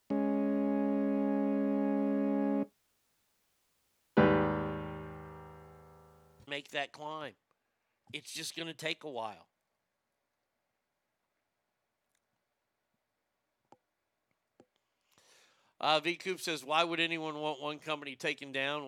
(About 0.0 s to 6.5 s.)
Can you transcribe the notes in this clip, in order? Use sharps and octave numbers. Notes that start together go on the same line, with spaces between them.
G#3 C#4
D#2 G#2 G3 G4 B4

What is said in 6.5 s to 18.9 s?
make that climb. It's just going to take a while. Uh, V Coop says, "Why would anyone want one company taken down?